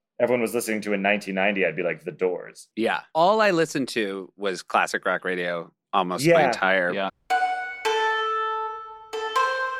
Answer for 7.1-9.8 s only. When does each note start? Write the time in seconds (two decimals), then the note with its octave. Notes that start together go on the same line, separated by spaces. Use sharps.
7.30 F#5
7.85 A4
9.13 A4
9.36 C5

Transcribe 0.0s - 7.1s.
everyone was listening to in 1990, I'd be like The Doors. yeah. All I listened to was classic rock radio almost my entire Yeah.